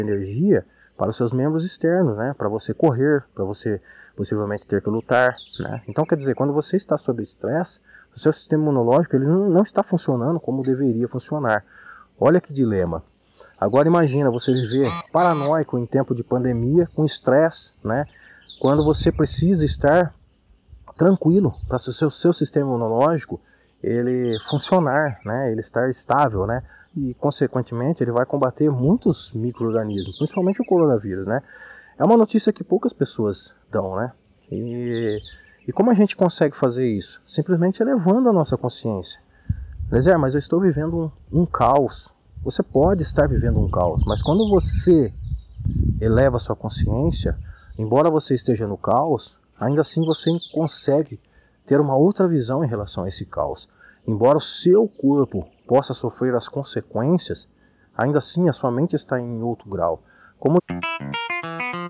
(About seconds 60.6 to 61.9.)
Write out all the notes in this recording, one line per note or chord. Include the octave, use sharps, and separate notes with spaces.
F2
E4
C#2
A#4
F4
E3
B3
F3